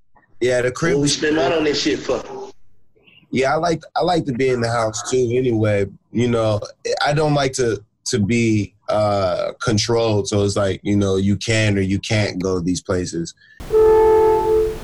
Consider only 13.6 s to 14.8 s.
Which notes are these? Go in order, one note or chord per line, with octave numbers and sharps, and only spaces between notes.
F4 G4 A4